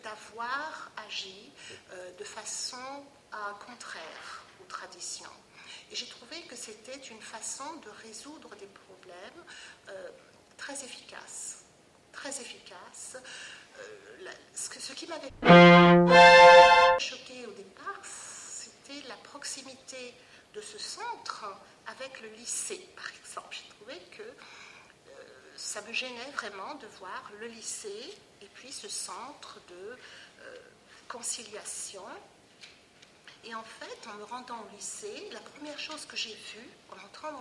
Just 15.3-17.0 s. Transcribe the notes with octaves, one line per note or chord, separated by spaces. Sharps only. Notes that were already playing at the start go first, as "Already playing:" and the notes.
F3
C5 F5 A5